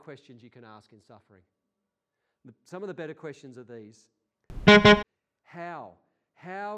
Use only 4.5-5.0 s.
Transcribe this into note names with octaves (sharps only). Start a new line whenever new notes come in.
G#3
G#3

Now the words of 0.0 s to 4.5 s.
questions you can ask in suffering. Some of the better questions are these